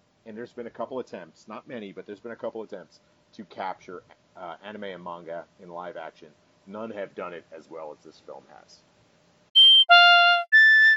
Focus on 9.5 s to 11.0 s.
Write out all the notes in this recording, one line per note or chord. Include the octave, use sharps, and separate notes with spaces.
G7
F5
A6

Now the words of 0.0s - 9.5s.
and there's been a couple attempts, not many, but there's been a couple attempts to capture uh, anime and manga in live action. None have done it as well as this film has.